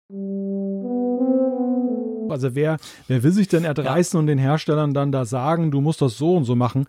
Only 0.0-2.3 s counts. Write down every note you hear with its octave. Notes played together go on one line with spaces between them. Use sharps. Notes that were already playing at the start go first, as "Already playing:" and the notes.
G3
B3
C4
B3
A3